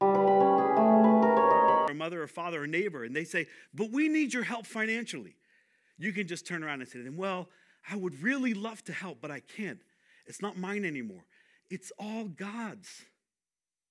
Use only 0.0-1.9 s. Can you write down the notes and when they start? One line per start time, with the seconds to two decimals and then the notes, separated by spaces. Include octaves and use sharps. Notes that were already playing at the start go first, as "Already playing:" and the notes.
0.01 G3
0.15 B4
0.27 B5
0.40 C#4
0.58 G#4
0.76 A3
1.04 B4
1.22 A#4
1.37 C#5
1.50 D#5
1.68 B5